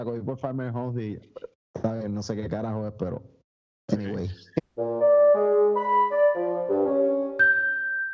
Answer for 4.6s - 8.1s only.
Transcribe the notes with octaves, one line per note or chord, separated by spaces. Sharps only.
A#2
D5
G#3
B5
D5
F3
G2
C#4
G6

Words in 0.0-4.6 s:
cogí por Farmer Homes y, ¿sabes? No sé qué carajo es, pero. Anyway.